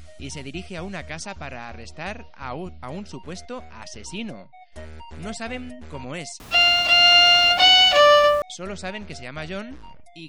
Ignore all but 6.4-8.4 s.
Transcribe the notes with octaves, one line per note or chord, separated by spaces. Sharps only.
F5
F5
F#5
D5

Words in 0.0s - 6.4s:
y se dirige a una casa para arrestar a un, supuesto asesino. No saben cómo es,